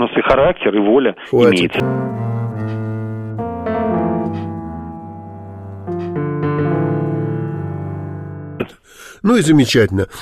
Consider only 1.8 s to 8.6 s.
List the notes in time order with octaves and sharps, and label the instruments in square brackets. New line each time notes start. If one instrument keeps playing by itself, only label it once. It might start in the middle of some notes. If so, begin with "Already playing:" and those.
Already playing: [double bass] C3 [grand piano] G3 A3 A#3
[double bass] A#2
A2
[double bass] F2 [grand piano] A#3
[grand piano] A3
A#3
A3
F3
E3
[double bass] G2
E2
G2
[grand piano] F3
D3
D3
D3
F3
[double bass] A2 [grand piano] E3
[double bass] A2
G2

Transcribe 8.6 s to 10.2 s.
Это. Ну и замечательно.